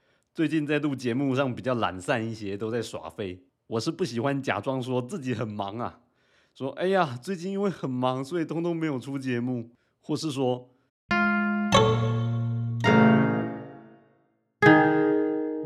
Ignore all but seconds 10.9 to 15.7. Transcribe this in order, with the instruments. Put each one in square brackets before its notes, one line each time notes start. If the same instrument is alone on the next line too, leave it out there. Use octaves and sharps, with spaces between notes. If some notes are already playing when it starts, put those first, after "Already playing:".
[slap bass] G#3 [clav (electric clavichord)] F4
[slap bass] A#2 [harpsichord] A4 C#5 A5
[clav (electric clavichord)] A1 F5 A#5 [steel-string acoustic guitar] C#3 A3
[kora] D#3 G#4